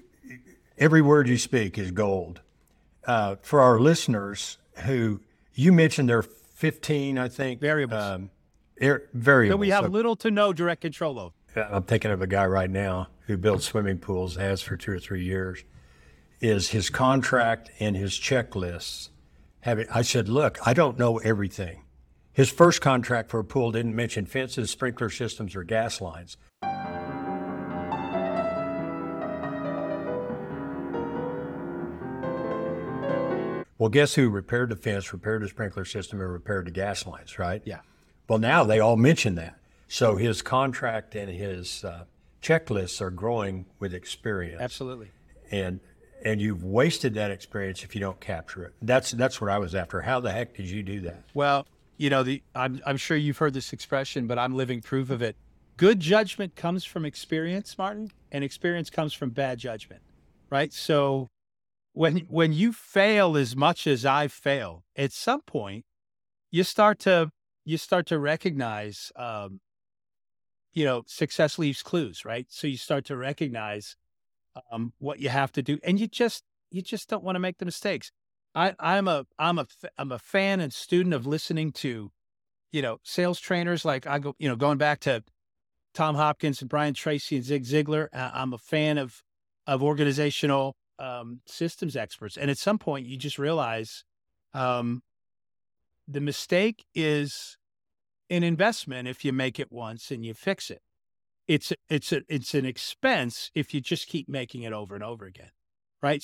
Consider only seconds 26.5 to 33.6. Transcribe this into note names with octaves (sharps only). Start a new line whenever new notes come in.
G1 G5
F2
C#3
F#3
G1
F2
C#3 A5
F#3 E5
D#5
E2 E5
C#3
E3
G3
E2 D#5
C#3 D#5
E3 D5
D#5
G3 D5
F1 B4
D#2
C#3
F3
F1 A#4
D#2 B4
C#3
F3
E2
C3
E3 C5
C5
A3
C5
E2
C3
C#5
E3 C5
A3 F#4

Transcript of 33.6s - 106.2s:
Well, guess who repaired the fence, repaired the sprinkler system, and repaired the gas lines, right? Yeah. Well, now they all mention that. So his contract and his uh, checklists are growing with experience. Absolutely. And and you've wasted that experience if you don't capture it. That's that's what I was after. How the heck did you do that? Well, you know, the I'm I'm sure you've heard this expression, but I'm living proof of it. Good judgment comes from experience, Martin, and experience comes from bad judgment. Right? So when when you fail as much as I fail, at some point you start to you start to recognize um, you know, success leaves clues, right? So you start to recognize um, what you have to do, and you just you just don't want to make the mistakes. I, I'm a I'm a I'm a fan and student of listening to, you know, sales trainers like I go, you know, going back to Tom Hopkins and Brian Tracy and Zig Ziglar. I'm a fan of of organizational um, systems experts, and at some point you just realize um, the mistake is an investment if you make it once and you fix it it's it's a, it's an expense if you just keep making it over and over again right?